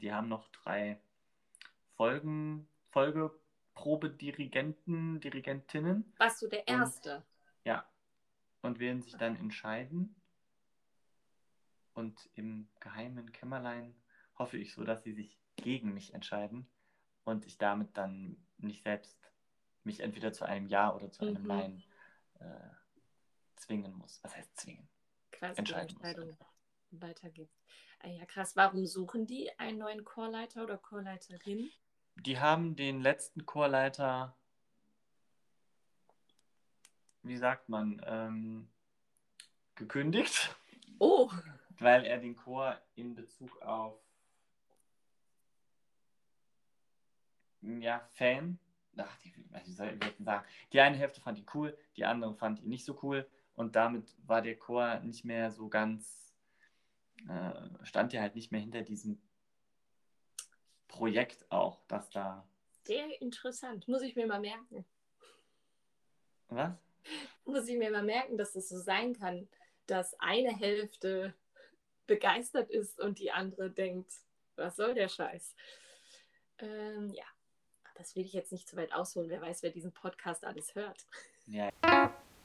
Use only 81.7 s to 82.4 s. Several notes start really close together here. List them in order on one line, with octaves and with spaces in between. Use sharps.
E4 F4 C#4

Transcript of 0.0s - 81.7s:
die haben noch drei Folgen, Folge, Probedirigenten, Dirigentinnen. Warst du der Und- Erste? Ja. Und werden sich dann entscheiden. Und im geheimen Kämmerlein hoffe ich so, dass sie sich gegen mich entscheiden und ich damit dann nicht selbst mich entweder zu einem Ja oder zu einem Mhm. Nein äh, zwingen muss. Was heißt zwingen? Quasi entscheiden muss, Entscheidung weitergibst. Ah ja, krass. Warum suchen die einen neuen Chorleiter oder Chorleiterin? Die haben den letzten Chorleiter, wie sagt man, ähm, gekündigt, Oh, weil er den Chor in Bezug auf ja, Fan, ach, die, wie soll ich sagen, die eine Hälfte fand ihn cool, die andere fand ihn nicht so cool und damit war der Chor nicht mehr so ganz, äh, stand ja halt nicht mehr hinter diesem Projekt auch, dass da, sehr interessant. Muss ich mir mal merken. was? Muss ich mir mal merken, dass es so sein kann, dass eine Hälfte begeistert ist und die andere denkt, was soll der Scheiß? Ähm, ja, das will ich jetzt nicht zu weit ausholen. Wer weiß, wer diesen Podcast alles hört. Ja,